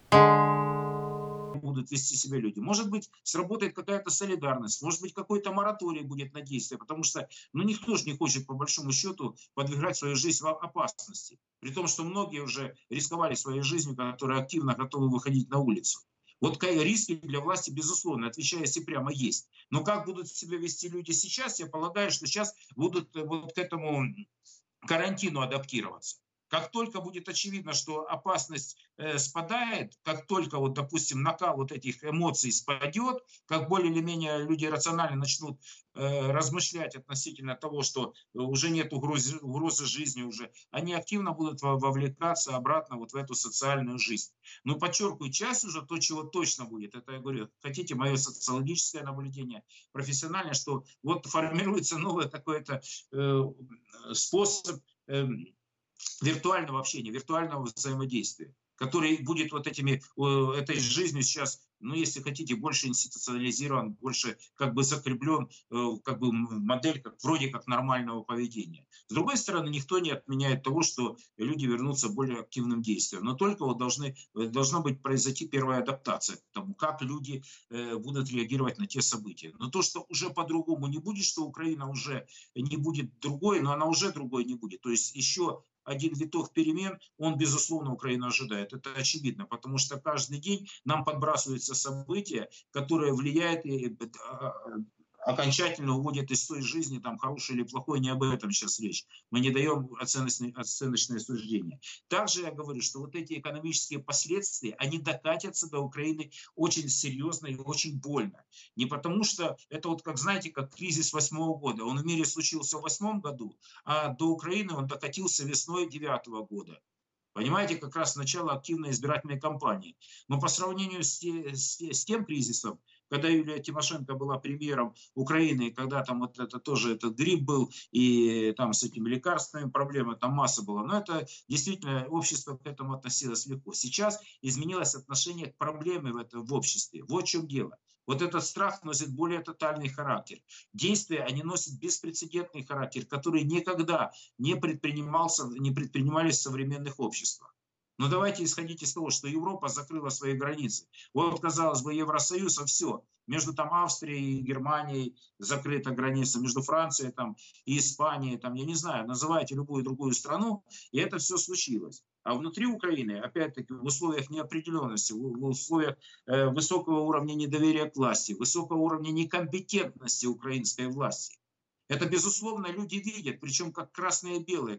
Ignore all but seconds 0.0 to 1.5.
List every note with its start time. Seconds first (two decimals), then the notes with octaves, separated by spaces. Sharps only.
0.12 D3 G#3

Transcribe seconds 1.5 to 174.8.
будут вести себя люди. Может быть, сработает какая-то солидарность, может быть, какой-то мораторий будет на действие, потому что ну, никто же не хочет, по большому счету, подвергать свою жизнь опасности. При том, что многие уже рисковали своей жизнью, которые активно готовы выходить на улицу. Вот риски для власти, безусловно, отвечая если прямо, есть. Но как будут себя вести люди сейчас, я полагаю, что сейчас будут вот к этому карантину адаптироваться. Как только будет очевидно, что опасность э, спадает, как только, вот, допустим, накал вот этих эмоций спадет, как более или менее люди рационально начнут э, размышлять относительно того, что уже нет угрозы, угрозы жизни уже, они активно будут вовлекаться обратно вот в эту социальную жизнь. Но подчеркиваю, часть уже то, чего точно будет, это я говорю, хотите мое социологическое наблюдение, профессиональное, что вот формируется новый какой-то э, способ э, виртуального общения, виртуального взаимодействия, который будет вот этими, этой жизнью сейчас, ну, если хотите, больше институционализирован, больше как бы закреплен, э, как бы модель как, вроде как нормального поведения. С другой стороны, никто не отменяет того, что люди вернутся более активным действием, но только вот должны, должна быть произойти первая адаптация к тому, как люди э, будут реагировать на те события. Но то, что уже по-другому не будет, что Украина уже не будет другой, но она уже другой не будет. То есть еще один виток перемен, он, безусловно, Украина ожидает. Это очевидно, потому что каждый день нам подбрасываются события, которые влияют и а, окончательно уводят из той жизни, там, хорошей или плохой, не об этом сейчас речь. Мы не даем оценочные, оценочные суждения. Также я говорю, что вот эти экономические последствия, они докатятся до Украины очень серьезно и очень больно. Не потому что это вот, как знаете, как кризис восьмого года. Он в мире случился в восьмом году, а до Украины он докатился весной девятого года. Понимаете, как раз начало активной избирательной кампании. Но по сравнению с, с, с тем кризисом, когда Юлия Тимошенко была премьером Украины, и когда там вот это тоже этот грипп был, и там с этими лекарственными проблемами, там масса была. Но это действительно общество к этому относилось легко. Сейчас изменилось отношение к проблеме в, этом, в обществе. Вот в чем дело. Вот этот страх носит более тотальный характер. Действия, они носят беспрецедентный характер, который никогда не, предпринимался, не предпринимались в современных обществах. Но давайте исходить из того, что Европа закрыла свои границы. Вот, казалось бы, Евросоюз, а все. Между там Австрией и Германией закрыта граница, между Францией там, и Испанией, там, я не знаю, называйте любую другую страну, и это все случилось. А внутри Украины, опять-таки, в условиях неопределенности, в условиях э, высокого уровня недоверия к власти, высокого уровня некомпетентности украинской власти, это, безусловно, люди видят, причем как красные и белые,